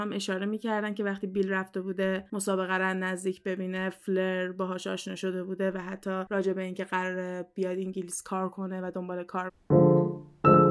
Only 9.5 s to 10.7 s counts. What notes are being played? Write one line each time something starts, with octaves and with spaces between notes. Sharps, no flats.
D3 F3 G#3
D3 F3 G#3 E6
E6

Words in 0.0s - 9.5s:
هم اشاره می‌کردن که وقتی بیل رفته بوده مسابقه را نزدیک ببینه فلر باهاش آشنا شده بوده و حتی راجع به اینکه قرار بیاد انگلیس کار کنه و دنبال کار